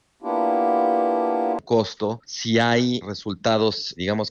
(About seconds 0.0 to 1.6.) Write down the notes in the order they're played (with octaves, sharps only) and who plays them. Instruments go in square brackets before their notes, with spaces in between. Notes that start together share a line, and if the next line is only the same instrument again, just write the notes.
[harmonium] A#3 B3 D4 E4 F4 G4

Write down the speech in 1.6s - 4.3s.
costo si hay resultados, digamos,